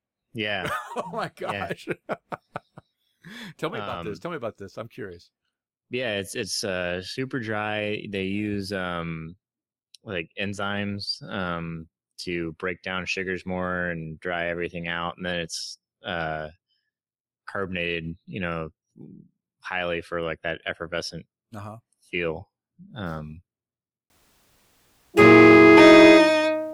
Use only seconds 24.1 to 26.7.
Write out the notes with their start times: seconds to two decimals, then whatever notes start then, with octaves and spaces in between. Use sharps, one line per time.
25.17 A#2 F#3 E4 G#4
25.76 D#4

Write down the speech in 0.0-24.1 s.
Yeah. oh my gosh. Tell me about Um, this. Tell me about this. I'm curious. Yeah, it's it's uh, super dry. They use um, like enzymes um, to break down sugars more and dry everything out, and then it's uh, carbonated. You know, highly for like that effervescent Uh huh. feel. Um,